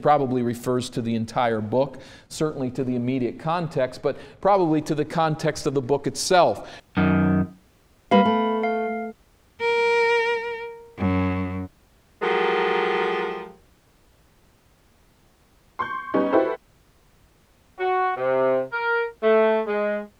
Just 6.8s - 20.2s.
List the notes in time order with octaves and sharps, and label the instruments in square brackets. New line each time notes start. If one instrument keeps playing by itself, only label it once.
[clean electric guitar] F#2 D#3
[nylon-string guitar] G3 A#3 B4 [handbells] F5 B5
[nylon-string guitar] A3
[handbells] F5
[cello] A#4
F#2
[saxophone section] F3 F#3 G#3 G4 A4 A#4
[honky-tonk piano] C6 C#6 G6
G3 B3 C#4 D#4
E4 F#4 G4 A4 B4 C5
[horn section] F#4
C3
A#4
A3
G#3